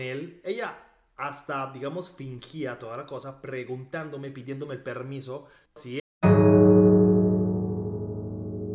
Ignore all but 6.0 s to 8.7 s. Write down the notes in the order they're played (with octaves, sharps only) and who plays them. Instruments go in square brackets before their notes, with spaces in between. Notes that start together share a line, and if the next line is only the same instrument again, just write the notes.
[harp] D#1 G#2 F#3 D#5